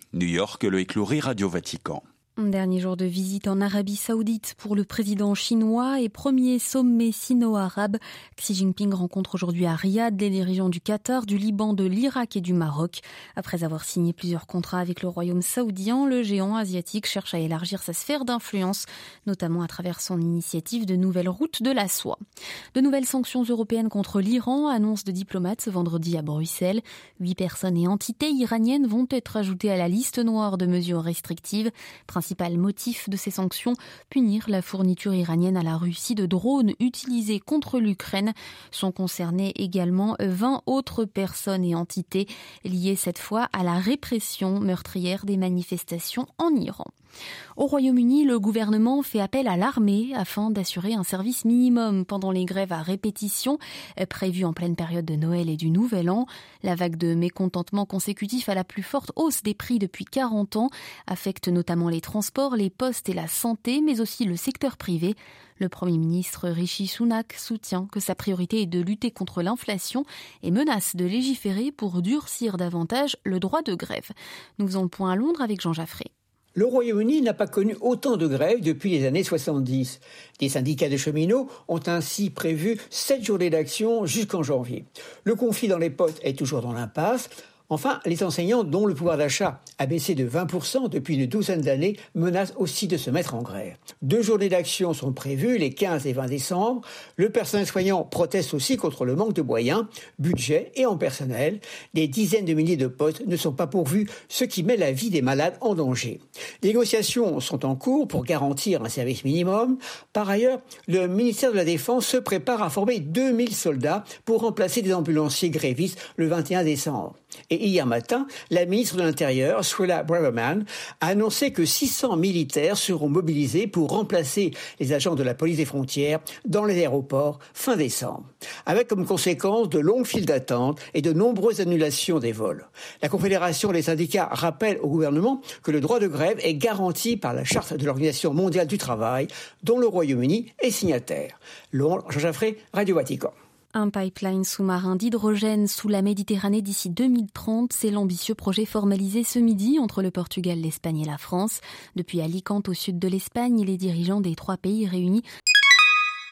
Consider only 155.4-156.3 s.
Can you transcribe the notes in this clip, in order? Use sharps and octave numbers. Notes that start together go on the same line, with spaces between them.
D#7
G#6
C#6
B6
D#6